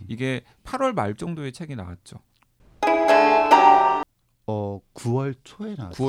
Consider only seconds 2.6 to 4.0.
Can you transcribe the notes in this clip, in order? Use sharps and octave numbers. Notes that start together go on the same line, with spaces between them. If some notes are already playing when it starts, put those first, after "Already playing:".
E4 G#4
D3 A3 G#4
D3 F#3 G4 A#5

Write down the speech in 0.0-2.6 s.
이게 8월 말 정도에 책이 나왔죠.